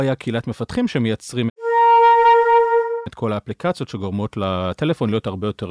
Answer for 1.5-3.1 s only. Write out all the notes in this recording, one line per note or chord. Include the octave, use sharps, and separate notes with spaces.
A#4